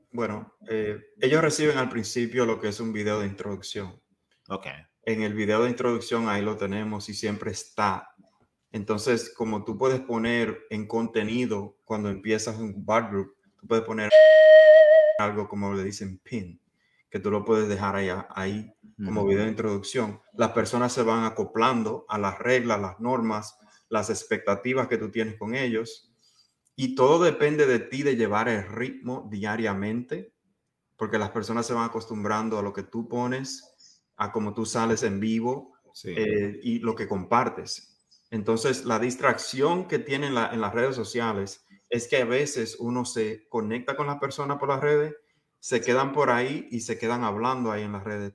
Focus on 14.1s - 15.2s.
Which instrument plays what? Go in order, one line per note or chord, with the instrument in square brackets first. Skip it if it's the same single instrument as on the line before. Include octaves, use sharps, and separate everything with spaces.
[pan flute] D#5